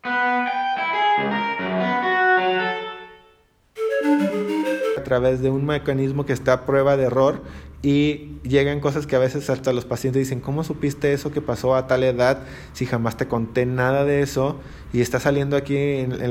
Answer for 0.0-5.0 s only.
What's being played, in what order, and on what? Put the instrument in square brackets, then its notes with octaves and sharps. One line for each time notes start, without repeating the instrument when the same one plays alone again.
[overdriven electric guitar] B3
G5
E4
G#4
C#2
A#4
F#2
B3
F#4
F#3
A4
[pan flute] A4
C#5
D4
G3
G#4
D#4
C5
A4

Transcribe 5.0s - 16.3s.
a través de un mecanismo que está a prueba de error y llegan cosas que a veces hasta los pacientes dicen, ¿cómo supiste eso que pasó a tal edad si jamás te conté nada de eso? Y está saliendo aquí en,